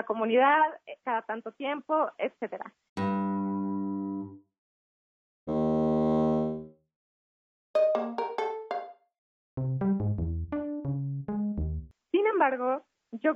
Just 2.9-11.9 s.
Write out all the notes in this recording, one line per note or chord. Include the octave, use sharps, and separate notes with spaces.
G2
D#2
D#5
A#3
A#4
A4
F5
C3
G3
G#2
E2
D4
C#3
G#3
D#2